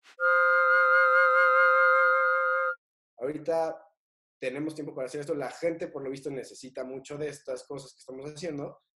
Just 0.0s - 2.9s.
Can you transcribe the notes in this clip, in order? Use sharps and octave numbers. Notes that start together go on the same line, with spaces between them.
C5 D#6 F6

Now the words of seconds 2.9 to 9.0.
ahorita tenemos tiempo para hacer esto, la gente por lo visto necesita mucho de estas cosas que estamos haciendo,